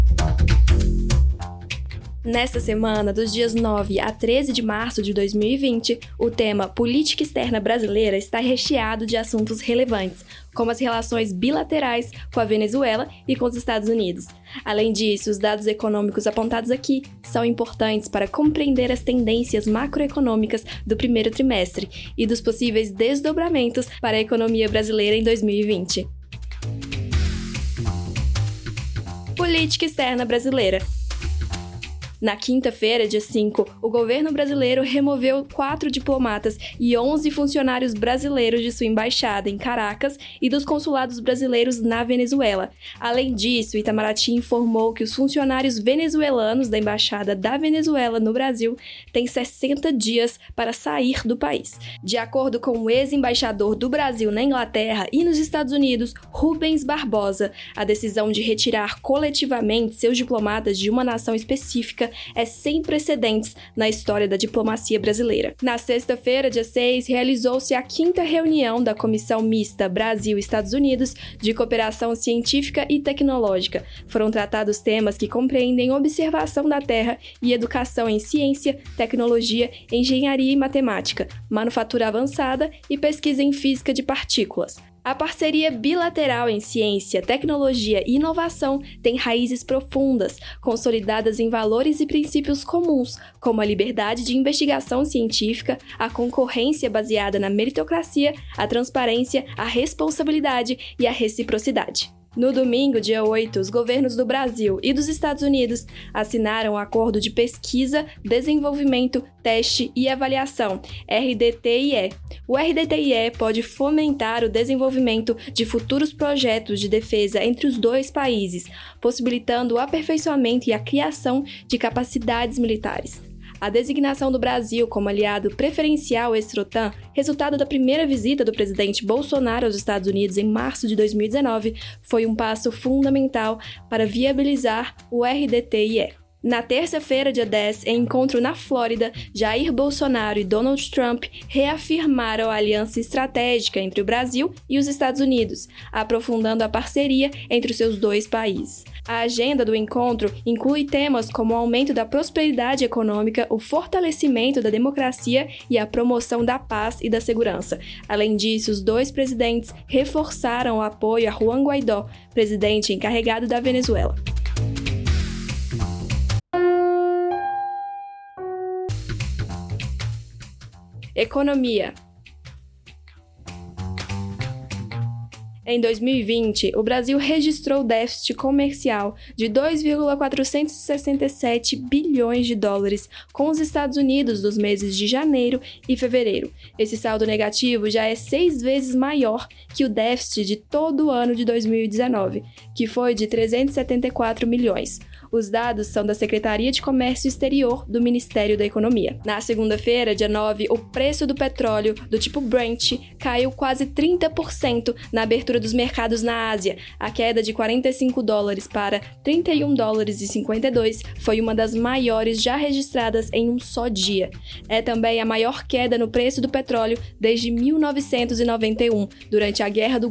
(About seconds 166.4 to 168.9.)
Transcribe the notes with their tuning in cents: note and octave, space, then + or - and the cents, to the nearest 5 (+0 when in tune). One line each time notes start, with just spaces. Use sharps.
F4 +25
G5 +35
F#4 +5